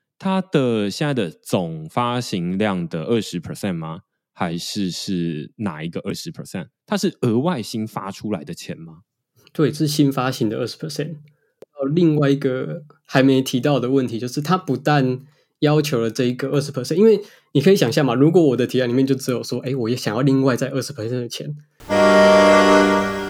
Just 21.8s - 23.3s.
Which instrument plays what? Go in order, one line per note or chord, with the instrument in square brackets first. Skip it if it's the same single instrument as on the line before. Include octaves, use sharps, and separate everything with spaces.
[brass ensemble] G2 [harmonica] F#3 A#3 D4 [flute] D#5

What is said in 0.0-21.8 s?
它的现在的总发行量的二十 percent 吗？还是是哪一个二十 percent？它是额外新发出来的钱吗？对，是新发行的二十 percent。另外一个还没提到的问题，就是它不但 要求了这一个二十 percent，因为 你可以想象嘛，如果我的提案里面就只有说，哎，我也想要另外再二十 percent 的钱，